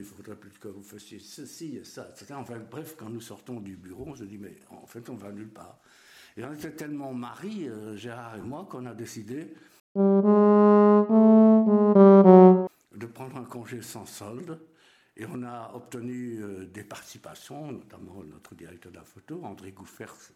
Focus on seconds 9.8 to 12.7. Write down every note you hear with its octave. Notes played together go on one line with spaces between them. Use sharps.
G3
G#3
A3
G#3
G3
F#3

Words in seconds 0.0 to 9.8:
Il faudrait plus que vous fassiez ceci et ça, etc. Enfin, bref, quand nous sortons du bureau, on se dit, mais en fait, on va nulle part. Et on était tellement maris, euh, Gérard et moi, qu'on a décidé